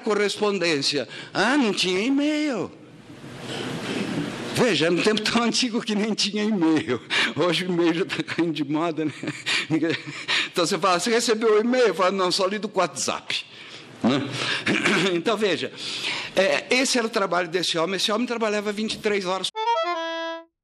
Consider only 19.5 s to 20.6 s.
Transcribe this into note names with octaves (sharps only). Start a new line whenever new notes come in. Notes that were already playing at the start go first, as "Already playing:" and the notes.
A4
A#4
E5
F4
E4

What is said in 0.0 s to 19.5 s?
correspondência? Ah, não tinha e-mail. Veja, é um tempo tão antigo que nem tinha e-mail. Hoje o e-mail já está caindo de moda, né? Então você fala, você recebeu o e-mail? Eu falo, não, só li do WhatsApp. Né? Então veja, é, esse era o trabalho desse homem. Esse homem trabalhava 23 horas